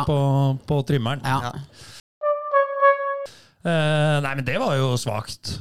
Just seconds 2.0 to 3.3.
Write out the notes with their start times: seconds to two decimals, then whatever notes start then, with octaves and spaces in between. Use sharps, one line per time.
2.23 D5
2.53 C#5
2.82 C#5